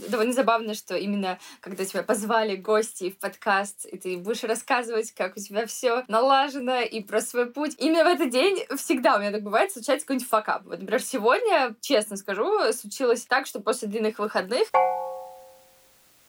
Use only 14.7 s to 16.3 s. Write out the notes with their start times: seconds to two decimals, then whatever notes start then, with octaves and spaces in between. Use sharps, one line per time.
14.74 C5 F#5 G#5 A5 C#6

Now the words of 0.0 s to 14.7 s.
довольно забавно, что именно когда тебя позвали гости в подкаст, и ты будешь рассказывать, как у тебя все налажено и про свой путь. Именно в этот день всегда у меня так бывает, случается какой-нибудь факап. Вот, например, сегодня, честно скажу, случилось так, что после длинных выходных